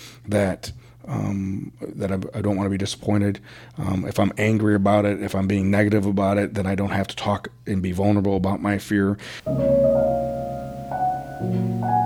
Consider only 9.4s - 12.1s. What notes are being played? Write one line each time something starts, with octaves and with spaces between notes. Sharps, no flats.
C#2 C3 F3 A#3 C#4 D#5
C#5
C#5
D#5
F5
F#5
A#2 F#3 A#3
F#5
G#5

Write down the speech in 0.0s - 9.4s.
that um, that I, I don't want to be disappointed. Um, if I'm angry about it, if I'm being negative about it, then I don't have to talk and be vulnerable about my fear